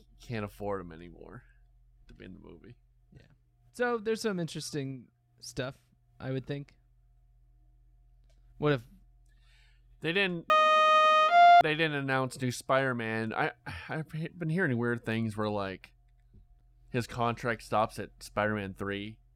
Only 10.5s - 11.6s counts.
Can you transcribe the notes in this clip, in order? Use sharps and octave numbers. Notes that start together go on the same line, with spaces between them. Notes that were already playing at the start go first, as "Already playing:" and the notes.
Already playing: D#5
F5